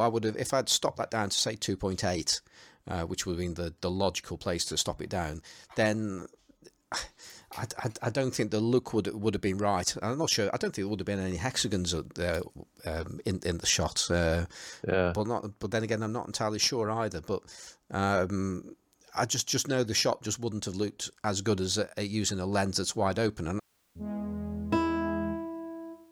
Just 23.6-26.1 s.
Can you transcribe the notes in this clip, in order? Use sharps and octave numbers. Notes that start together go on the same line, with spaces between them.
E2 G#3
E4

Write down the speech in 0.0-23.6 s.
I would have, if I'd stopped that down to say 2.8, uh, which would have been the, the logical place to stop it down, then I, I, I don't think the look would would have been right. I'm not sure. I don't think there would have been any hexagons uh, um, in in the shot. Uh, Yeah. But not. But then again, I'm not entirely sure either. But um, I just just know the shot just wouldn't have looked as good as uh, using a lens that's wide open, and